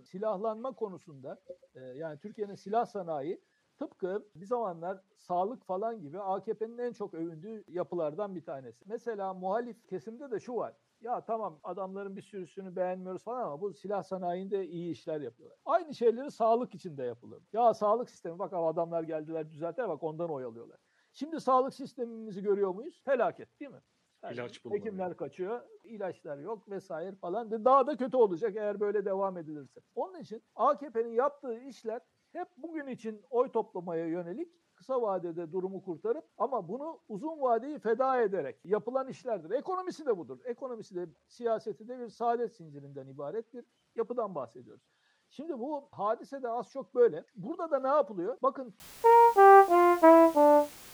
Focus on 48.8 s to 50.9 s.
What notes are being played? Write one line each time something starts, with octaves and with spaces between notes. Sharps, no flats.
A#4
G4
F4
E4
D4